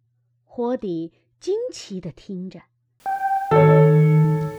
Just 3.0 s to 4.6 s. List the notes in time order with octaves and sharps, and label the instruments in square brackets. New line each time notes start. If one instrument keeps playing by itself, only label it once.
[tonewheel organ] G5
[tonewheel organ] D#3 [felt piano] A4 C#5